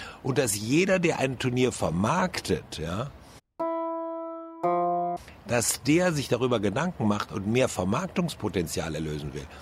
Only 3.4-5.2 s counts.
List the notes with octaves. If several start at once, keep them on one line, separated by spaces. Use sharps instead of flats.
E4
F3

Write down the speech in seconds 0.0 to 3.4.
Und dass jeder, der ein Turnier vermarktet, ja,